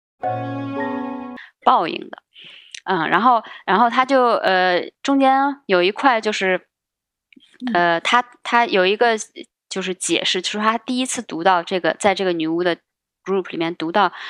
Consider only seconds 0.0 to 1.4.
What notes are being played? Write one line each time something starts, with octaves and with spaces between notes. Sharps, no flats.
A#2 C#4 C5 D#5 F#5
B3 G#4 A5 A#6